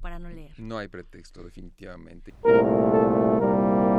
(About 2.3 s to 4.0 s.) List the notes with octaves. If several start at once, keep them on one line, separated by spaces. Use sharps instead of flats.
C2 A#2 A3 A#4
A4
C2 A#2 G3 A#3 A#4